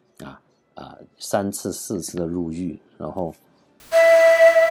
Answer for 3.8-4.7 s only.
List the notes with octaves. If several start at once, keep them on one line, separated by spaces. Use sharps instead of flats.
E5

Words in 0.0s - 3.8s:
啊啊三次四次的入狱，然后